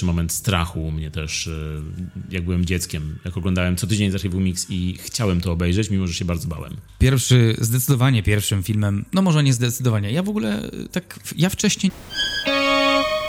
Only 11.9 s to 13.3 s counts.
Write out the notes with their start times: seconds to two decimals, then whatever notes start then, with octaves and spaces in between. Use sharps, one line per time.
12.13 G6 G#6
12.47 C#4 D#5 C#6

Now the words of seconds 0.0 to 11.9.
moment strachu u mnie też, e, jak byłem dzieckiem, jak oglądałem co tydzień z archiwum Mix i chciałem to obejrzeć, mimo że się bardzo bałem. Pierwszy, zdecydowanie pierwszym filmem, no może nie zdecydowanie, ja w ogóle e, tak, ja wcześniej